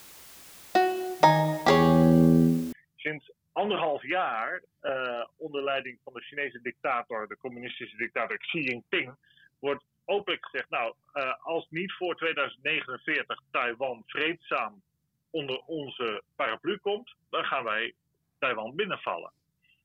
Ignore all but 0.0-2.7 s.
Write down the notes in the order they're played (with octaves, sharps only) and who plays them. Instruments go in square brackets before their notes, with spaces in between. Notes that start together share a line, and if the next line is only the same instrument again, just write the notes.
[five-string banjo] F#4
[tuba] D#3 [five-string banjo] D#4 G#5
[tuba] E2 [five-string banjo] G4 G#4 C#5